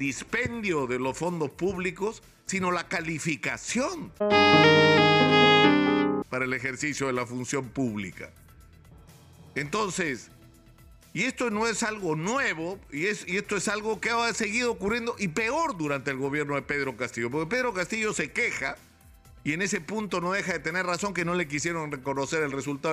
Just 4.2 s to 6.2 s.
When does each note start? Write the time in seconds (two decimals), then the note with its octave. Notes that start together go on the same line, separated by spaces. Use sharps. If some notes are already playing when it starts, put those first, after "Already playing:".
Already playing: G#3
4.31 G2 G#4
4.53 D#3
4.64 A#4
4.76 G#3
4.97 D#3 G#4
5.20 C4
5.31 G#4
5.42 C4
5.64 G3 D4
5.86 G#4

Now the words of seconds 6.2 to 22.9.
para el ejercicio de la función pública. Entonces, y esto no es algo nuevo, y, es, y esto es algo que ha seguido ocurriendo y peor durante el gobierno de Pedro Castillo, porque Pedro Castillo se queja y en ese punto no deja de tener razón que no le quisieron reconocer el resultado